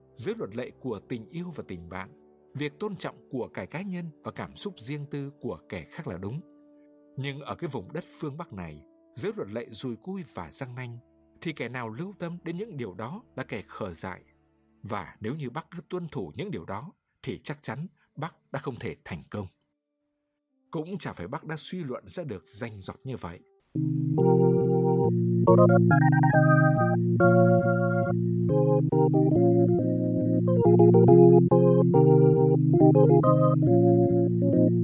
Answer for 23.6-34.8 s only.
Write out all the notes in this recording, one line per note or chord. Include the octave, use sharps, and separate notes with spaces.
C3 D#3
C3 F3 G4 A#4
C3 F3
A#2 F3
A#2 F3 A#4 C#5
C5 D#5
C#5 F5
C3 D#3 F5 G#5
G5 A#5
G5 A#5
G5 A#5
G#5
C3 D#3 D#5 G5
A#2 F3
A#2 F3 C#5 F5
A#2 F3
A#2 F3
C3 D#3 G#4 C5
C3 D#3 G4 A#4
D#4 G4
D#4
A#2 F3 C#4 F4
F4
A#2 F3 C4 D#4
A#2 F3
C5
A#4
A#2 F3 F4 G#4
F4 G#4
G4 A#4
C3 F3 F4 G#4
C3 F3 G#4 C5
C3 D#3 G4 A#4
C3 D#3
F4
C3 D#3 D#4 G4
G#4 C5
A#4
F4 G#4
C3 D#3 C5 D#5
D#4
A#2 F3 C#4 F4
A#2 F3
C#4
A#2 F3 C4 D#4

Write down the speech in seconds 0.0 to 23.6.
dưới luật lệ của tình yêu và tình bạn, việc tôn trọng của cái cá nhân và cảm xúc riêng tư của kẻ khác là đúng. Nhưng ở cái vùng đất phương Bắc này, dưới luật lệ rùi cui và răng nanh, thì kẻ nào lưu tâm đến những điều đó là kẻ khờ dại. Và nếu như bác cứ tuân thủ những điều đó, thì chắc chắn bác đã không thể thành công. Cũng chả phải bác đã suy luận ra được danh giọt như vậy.